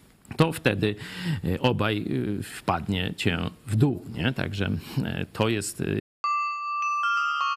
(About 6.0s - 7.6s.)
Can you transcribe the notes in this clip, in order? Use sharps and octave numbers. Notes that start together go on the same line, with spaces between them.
D6
E7
F6
D#6
C#6